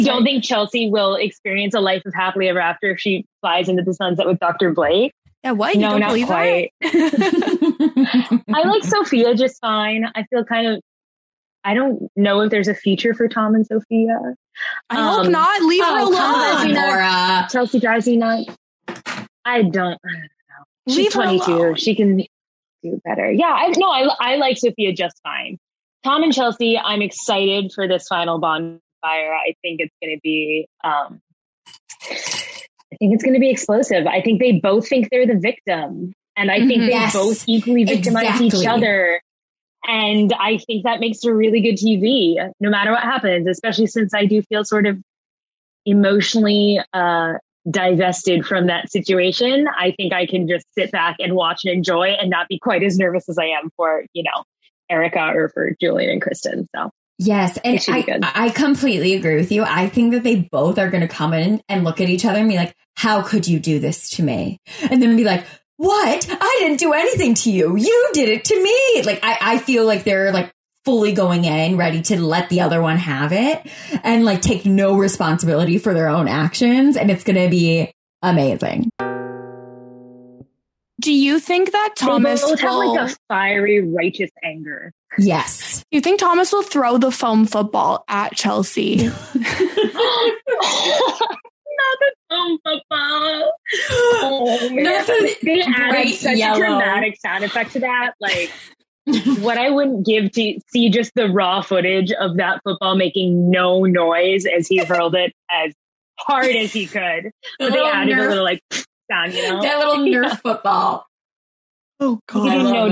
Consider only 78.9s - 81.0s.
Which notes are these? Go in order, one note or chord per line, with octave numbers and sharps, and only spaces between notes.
B2 G4 A#4